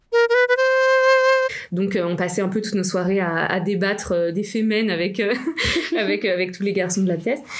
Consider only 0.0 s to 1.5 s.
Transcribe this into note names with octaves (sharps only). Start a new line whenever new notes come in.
A#4
A#4
B4
B4
C5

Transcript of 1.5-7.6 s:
Donc on passait un peu toutes nos soirées à, à débattre des fémènes avec avec avec tous les garçons de la pièce.